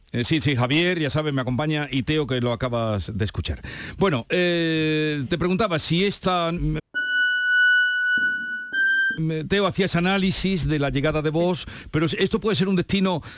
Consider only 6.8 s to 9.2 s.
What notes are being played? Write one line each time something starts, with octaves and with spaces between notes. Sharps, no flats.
F#6
G6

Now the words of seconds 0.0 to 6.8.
Eh, sí, sí, Javier, ya sabes, me acompaña y Teo, que lo acabas de escuchar. Bueno, eh, te preguntaba si esta,